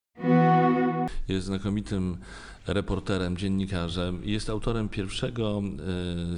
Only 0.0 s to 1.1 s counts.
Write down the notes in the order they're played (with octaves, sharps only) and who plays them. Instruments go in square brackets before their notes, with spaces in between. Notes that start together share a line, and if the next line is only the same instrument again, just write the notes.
[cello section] E3 B3 F#4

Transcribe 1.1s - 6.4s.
jest znakomitym reporterem, dziennikarzem. Jest autorem pierwszego e,